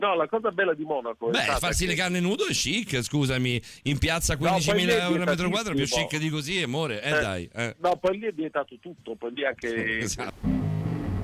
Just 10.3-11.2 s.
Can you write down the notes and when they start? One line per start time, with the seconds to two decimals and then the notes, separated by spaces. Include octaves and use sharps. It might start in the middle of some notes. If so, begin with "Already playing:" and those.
10.43 F#1 E3 G3 C4
10.61 G#2 D#3
10.85 A#2 E3 D4
11.03 D1 F#2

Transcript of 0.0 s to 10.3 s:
No, la cosa bella di Monaco è Beh, farsi che- le canne nudo è chic, scusami. In piazza No, poi 15.000 lì è euro al metro quadro, più chic di così, amore. Eh, Eh, dai. eh. No, poi lì è vietato tutto, poi lì anche Esatto.